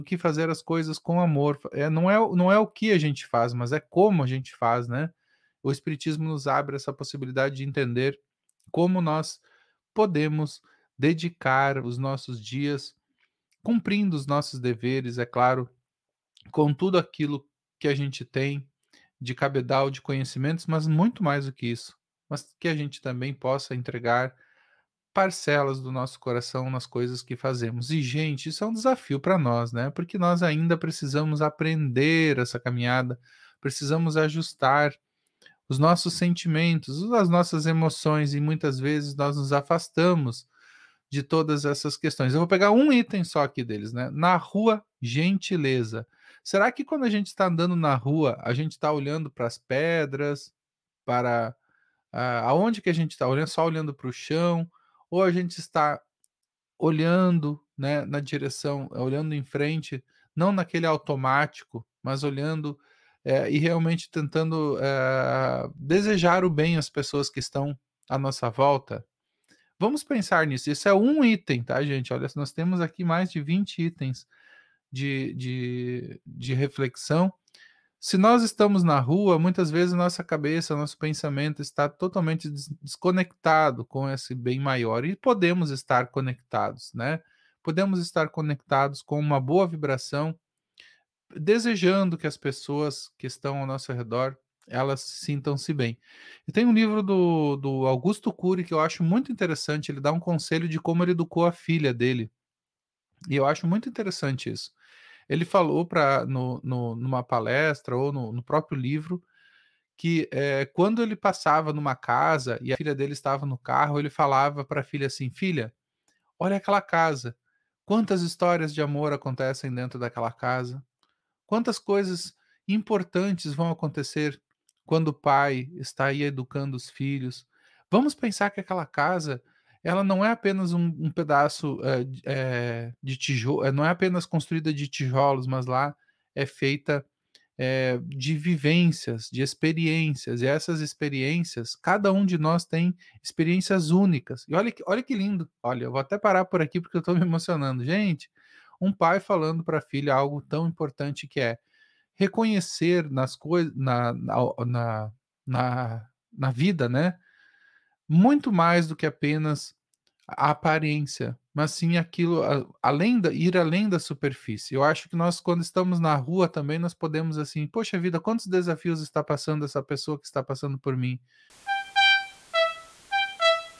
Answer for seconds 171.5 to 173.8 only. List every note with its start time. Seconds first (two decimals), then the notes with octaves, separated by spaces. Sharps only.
171.68 G5
171.96 G5
172.54 E5
173.12 G5
173.41 E5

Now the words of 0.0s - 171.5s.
que fazer as coisas com amor. É, não, é, não é o que a gente faz, mas é como a gente faz, né? O Espiritismo nos abre essa possibilidade de entender como nós podemos dedicar os nossos dias cumprindo os nossos deveres, é claro, com tudo aquilo que a gente tem de cabedal de conhecimentos, mas muito mais do que isso, mas que a gente também possa entregar parcelas do nosso coração nas coisas que fazemos. E gente, isso é um desafio para nós, né? Porque nós ainda precisamos aprender essa caminhada, precisamos ajustar os nossos sentimentos, as nossas emoções e muitas vezes nós nos afastamos de todas essas questões. Eu vou pegar um item só aqui deles, né? Na rua, gentileza. Será que quando a gente está andando na rua, a gente está olhando para as pedras, para uh, aonde que a gente está olhando? Só olhando para o chão? Ou a gente está olhando né, na direção, olhando em frente, não naquele automático, mas olhando é, e realmente tentando é, desejar o bem às pessoas que estão à nossa volta? Vamos pensar nisso. Isso é um item, tá, gente? Olha, nós temos aqui mais de 20 itens de, de, de reflexão. Se nós estamos na rua, muitas vezes nossa cabeça, nosso pensamento está totalmente desconectado com esse bem maior e podemos estar conectados, né? Podemos estar conectados com uma boa vibração, desejando que as pessoas que estão ao nosso redor elas sintam-se bem. E tem um livro do, do Augusto Cury que eu acho muito interessante. Ele dá um conselho de como ele educou a filha dele. E eu acho muito interessante isso. Ele falou para no, no, numa palestra ou no, no próprio livro que é, quando ele passava numa casa e a filha dele estava no carro, ele falava para a filha assim: Filha, olha aquela casa. Quantas histórias de amor acontecem dentro daquela casa? Quantas coisas importantes vão acontecer quando o pai está aí educando os filhos. Vamos pensar que aquela casa ela não é apenas um, um pedaço é, é, de tijolo, não é apenas construída de tijolos, mas lá é feita é, de vivências, de experiências, e essas experiências, cada um de nós tem experiências únicas. E olha que, olha que lindo, olha, eu vou até parar por aqui porque eu estou me emocionando. Gente, um pai falando para a filha algo tão importante que é reconhecer nas coisas, na, na, na, na vida, né? Muito mais do que apenas a aparência, mas sim aquilo, além da, ir além da superfície. Eu acho que nós, quando estamos na rua também, nós podemos assim, poxa vida, quantos desafios está passando essa pessoa que está passando por mim?